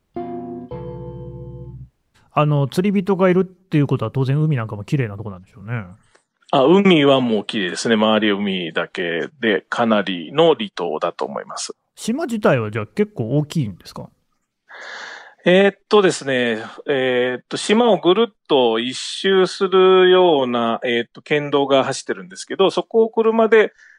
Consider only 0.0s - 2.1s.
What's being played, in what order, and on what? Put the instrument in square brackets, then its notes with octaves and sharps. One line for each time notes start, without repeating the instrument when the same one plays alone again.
[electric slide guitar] F2 B2 F5 [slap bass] B3 C#4 [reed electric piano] F4
[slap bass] B1 C#3 E3 [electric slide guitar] F3 A4 [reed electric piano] B4